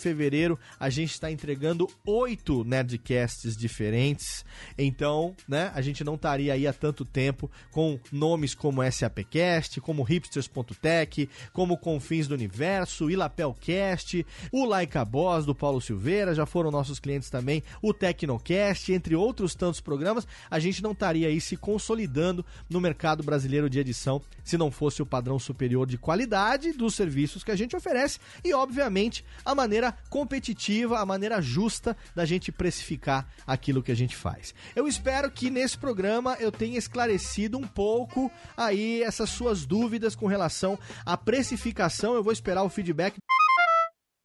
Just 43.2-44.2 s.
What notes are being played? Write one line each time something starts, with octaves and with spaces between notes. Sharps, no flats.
C6
D#6
C6
F5
E5